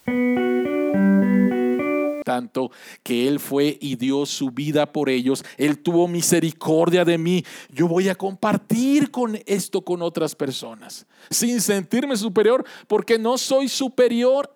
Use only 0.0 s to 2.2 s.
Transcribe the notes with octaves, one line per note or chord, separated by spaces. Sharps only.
B3
F#4
D4
G3
B3
F#4
D4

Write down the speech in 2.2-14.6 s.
tanto que Él fue y dio su vida por ellos. Él tuvo misericordia de mí. Yo voy a compartir con esto con otras personas, sin sentirme superior, porque no soy superior